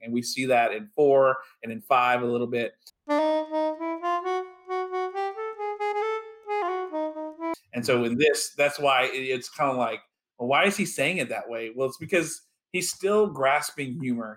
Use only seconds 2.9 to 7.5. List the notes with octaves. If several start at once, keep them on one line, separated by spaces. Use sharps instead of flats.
D4
D#4
D#4
E4
F4
F#4
F#4
F#4
G4
A4
G#4
G#4
G#4
A4
G#4
F4
F#4
D#4
D#4
E4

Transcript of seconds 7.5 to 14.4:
And so in this, that's why it- it's kind of like, well, why is he saying it that way? Well, it's because he's still grasping humor.